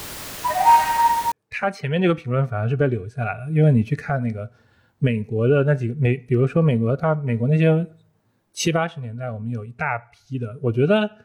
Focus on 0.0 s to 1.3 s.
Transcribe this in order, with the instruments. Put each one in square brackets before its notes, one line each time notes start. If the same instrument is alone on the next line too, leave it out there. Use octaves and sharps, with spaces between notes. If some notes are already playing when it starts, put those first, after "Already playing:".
[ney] B5
D#5
F#5
G5
A#5